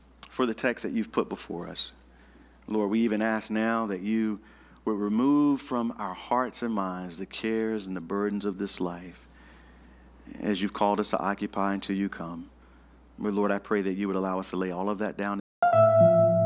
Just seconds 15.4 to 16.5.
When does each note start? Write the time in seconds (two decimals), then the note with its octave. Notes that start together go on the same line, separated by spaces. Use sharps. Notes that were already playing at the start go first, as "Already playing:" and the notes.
15.62 F5
15.73 A2 E5
16.01 F3
16.27 A2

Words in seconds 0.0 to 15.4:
for the text that you've put before us. Lord, we even ask now that you would remove from our hearts and minds the cares and the burdens of this life as you've called us to occupy until you come. But Lord, I pray that you would allow us to lay all of that down